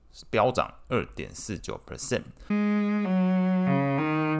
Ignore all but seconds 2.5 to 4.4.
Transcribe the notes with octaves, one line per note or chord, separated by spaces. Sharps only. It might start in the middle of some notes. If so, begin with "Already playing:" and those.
Already playing: G#3
F#3
C#3
D#3